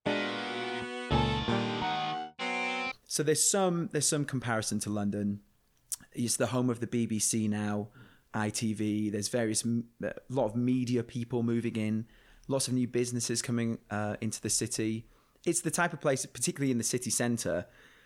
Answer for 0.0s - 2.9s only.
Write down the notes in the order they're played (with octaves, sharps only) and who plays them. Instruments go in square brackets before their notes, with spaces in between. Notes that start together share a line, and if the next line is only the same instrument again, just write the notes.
[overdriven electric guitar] A#2 [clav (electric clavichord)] G#3 D4 [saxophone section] B3 F#4
[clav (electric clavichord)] C#2 A#2 G#5 [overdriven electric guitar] D#3 A5 [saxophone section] A4
[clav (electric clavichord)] A#2 G3 [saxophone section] D3 G4
[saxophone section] D#2 F#5 [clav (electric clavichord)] A#5
[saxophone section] F#3 B3 [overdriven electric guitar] C4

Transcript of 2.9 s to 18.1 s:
So there's some there's some comparison to London. It's the home of the BBC now, ITV. There's various a lot of media people moving in, lots of new businesses coming uh, into the city. It's the type of place, particularly in the city centre.